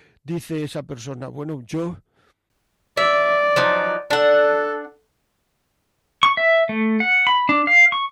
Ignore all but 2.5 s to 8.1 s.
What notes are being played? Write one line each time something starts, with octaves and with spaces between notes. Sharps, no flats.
D5 E5
F3 F#3 D#4
D4 A4 F#5
C#6
E5
A3
F#5
B5
D4
F5
C#6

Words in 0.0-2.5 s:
dice esa persona, bueno, yo